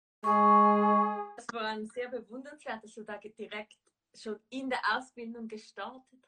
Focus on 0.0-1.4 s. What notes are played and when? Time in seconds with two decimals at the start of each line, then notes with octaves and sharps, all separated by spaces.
0.24 G#3 G#4 C#6